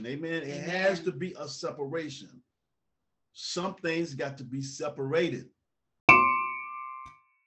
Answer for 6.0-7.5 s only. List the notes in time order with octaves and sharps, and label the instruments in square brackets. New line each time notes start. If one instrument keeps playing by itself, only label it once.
[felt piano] C6 D6 C#7 D7 E7